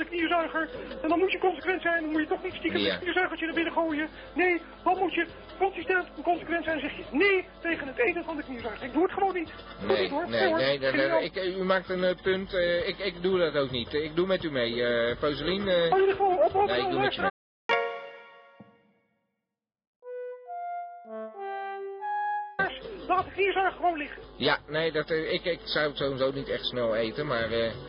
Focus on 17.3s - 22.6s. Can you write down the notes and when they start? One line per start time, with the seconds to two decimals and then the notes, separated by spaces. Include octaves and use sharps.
17.69 A#4 C#5 F5
20.04 B4
20.49 F5
21.08 A3
21.37 G4
22.01 G#5